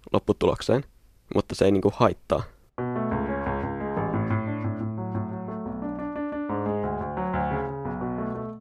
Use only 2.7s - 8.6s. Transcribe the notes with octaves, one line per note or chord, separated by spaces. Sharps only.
B2
A3
C#2
C#4
C#2
C#2
G#3
A1
A2
A2
D4
A2
A2
F#3
A2
F#3
A3
B1
D4
D4
D4
D4
G#2
G#3
D2
D2
F#3
D2
C#3
C#3
B1
B2
A3
A3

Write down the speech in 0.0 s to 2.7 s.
lopputulokseen, mutta se ei niin kuin, haittaa